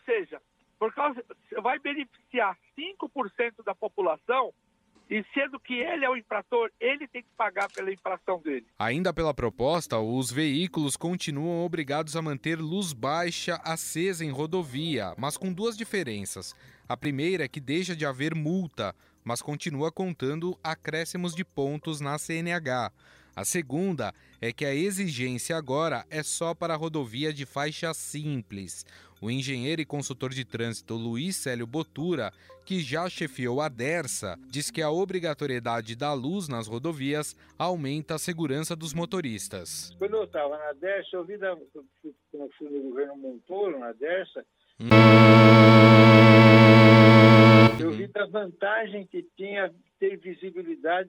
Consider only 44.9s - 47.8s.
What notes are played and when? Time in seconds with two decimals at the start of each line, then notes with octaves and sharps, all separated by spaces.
44.91 A#2 A3 E4 C#5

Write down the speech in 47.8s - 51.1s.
eu vi da vantagem que tinha ter visibilidade